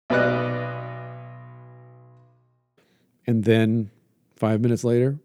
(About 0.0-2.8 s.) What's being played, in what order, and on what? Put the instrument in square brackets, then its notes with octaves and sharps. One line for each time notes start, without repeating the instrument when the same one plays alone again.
[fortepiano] B1 B2 B4 D5 D#5 F#6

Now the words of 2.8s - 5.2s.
And then five minutes later,